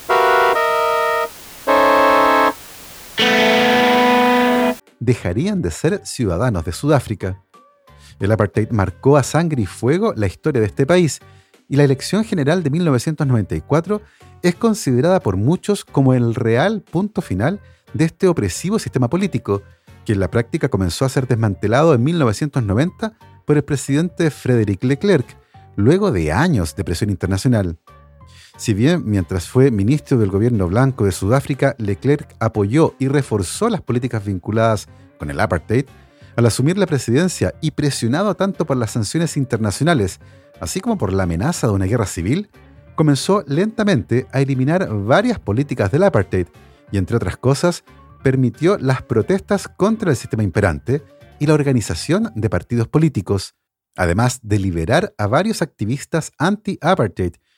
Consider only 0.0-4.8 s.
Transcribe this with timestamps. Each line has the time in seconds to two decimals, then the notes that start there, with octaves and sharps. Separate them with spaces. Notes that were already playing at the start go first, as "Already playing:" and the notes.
0.10 F#4 G4 A#4 B4 E5 F5
0.55 A#4 D#5 E5
1.68 C#4 D#4 A4 C5 C#5 E5
3.19 A3 B3